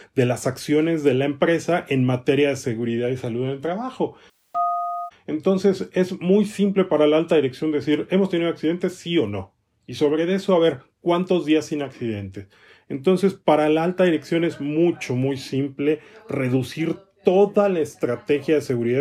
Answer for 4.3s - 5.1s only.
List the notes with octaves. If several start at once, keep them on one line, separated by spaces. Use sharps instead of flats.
F5 D#6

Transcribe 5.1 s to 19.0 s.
Entonces es muy simple para la alta dirección decir hemos tenido accidentes sí o no. Y sobre eso a ver cuántos días sin accidentes. Entonces para la alta dirección es mucho muy simple reducir toda la estrategia de seguridad